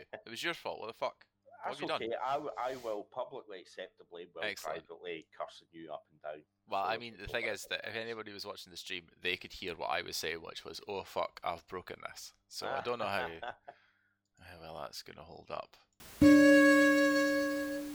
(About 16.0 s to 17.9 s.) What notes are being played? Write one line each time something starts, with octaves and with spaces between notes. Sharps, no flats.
D4 C#5